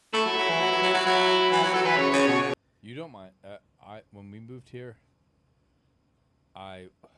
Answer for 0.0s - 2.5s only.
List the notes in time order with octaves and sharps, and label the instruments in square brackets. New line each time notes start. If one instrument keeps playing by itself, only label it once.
[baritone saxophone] A3 [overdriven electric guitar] E4
[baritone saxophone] F#3
F#3
E3
F#3
F#3
F#3
F#3
[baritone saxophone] F#3 [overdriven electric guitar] E4
[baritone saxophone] E3
F#3
[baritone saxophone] F#3 [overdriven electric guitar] A4
[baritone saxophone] E3 [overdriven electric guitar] B4
[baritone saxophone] C#3 [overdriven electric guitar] C#5
[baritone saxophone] C#3
[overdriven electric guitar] C#5
[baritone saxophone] B2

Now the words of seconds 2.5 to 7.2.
You don't mind. Uh, I when we moved here, I